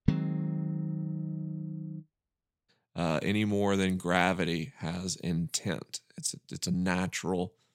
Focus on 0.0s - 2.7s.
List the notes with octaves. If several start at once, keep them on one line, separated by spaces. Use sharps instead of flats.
D#3 F#3 G#3 C4